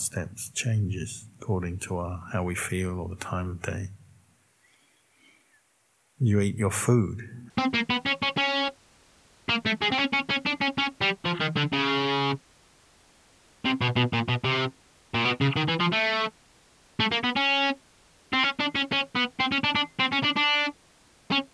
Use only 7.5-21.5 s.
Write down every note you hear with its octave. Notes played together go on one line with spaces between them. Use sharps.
C4
A#3
B3
C#4
C#4
C#4
A#3
A3
G#3
C4
C#4
C#4
C#4
D4
C#4
C#4
G3
F3
D#3
D3
C#3
C3
B2
B2
A#2
B2
C3
A#2
B2
C#3
D#3
E3
F3
A3
A3
A#3
B3
C#4
C4
C#4
D4
C#4
C#4
B3
C4
C#4
D4
D4
C4
C#4
D4
D4
C#4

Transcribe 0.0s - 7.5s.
steps changes according to our, how we feel or the time of day. You eat your food.